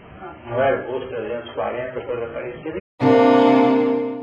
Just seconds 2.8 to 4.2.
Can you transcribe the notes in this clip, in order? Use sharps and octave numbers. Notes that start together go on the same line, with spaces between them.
C3 A#3 D4